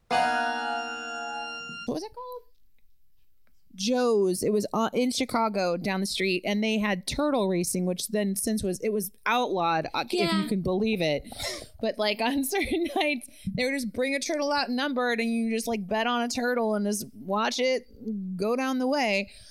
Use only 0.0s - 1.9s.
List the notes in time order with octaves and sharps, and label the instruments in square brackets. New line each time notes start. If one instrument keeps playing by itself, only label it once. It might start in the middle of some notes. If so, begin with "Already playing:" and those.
[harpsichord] A#3 D#4 [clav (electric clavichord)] B3 [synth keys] F5 G#5 F#6 [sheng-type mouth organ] F6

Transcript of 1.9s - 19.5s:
What was it called? Joe's. It was uh, in Chicago down the street, and they had turtle racing, which then since was it was outlawed, uh, if you can believe it. But like on certain nights, they would just bring a turtle out numbered, and you just like bet on a turtle and just watch it go down the way.